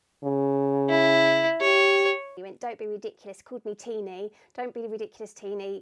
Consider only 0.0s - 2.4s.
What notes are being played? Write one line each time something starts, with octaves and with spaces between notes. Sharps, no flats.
C#3
E4
G4 C#5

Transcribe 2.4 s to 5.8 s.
he "Went, don't be ridiculous." Called me Teeny. Don't be ridiculous, Teeny.